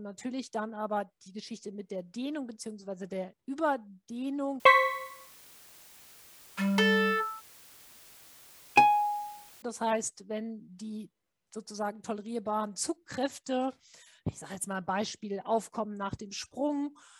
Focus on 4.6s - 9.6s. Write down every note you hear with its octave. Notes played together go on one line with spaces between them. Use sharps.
C5 C#6 B6
G3
A4
G#5